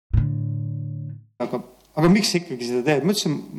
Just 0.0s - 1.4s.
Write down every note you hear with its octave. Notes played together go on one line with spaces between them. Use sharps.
A2 D3